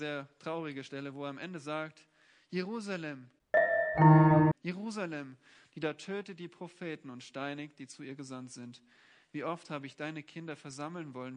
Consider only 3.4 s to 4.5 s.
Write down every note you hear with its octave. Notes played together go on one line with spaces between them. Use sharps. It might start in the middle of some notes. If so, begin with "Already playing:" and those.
D#5 E5
D#3 E4 G5